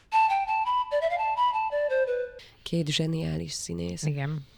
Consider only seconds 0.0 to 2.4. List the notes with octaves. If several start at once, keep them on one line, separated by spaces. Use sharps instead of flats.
A5
G5
A5
B5
D5
E5
F5
A5
B5
A5
D5
C5
B4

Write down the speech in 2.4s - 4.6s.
Két zseniális színész. Igen.